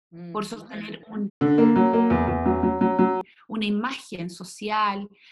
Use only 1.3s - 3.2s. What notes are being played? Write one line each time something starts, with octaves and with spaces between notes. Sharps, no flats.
D3
A#3
F#3
A#3
E2
E2
F#3
F#3
F#3
F#3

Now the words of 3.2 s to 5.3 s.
una imagen social,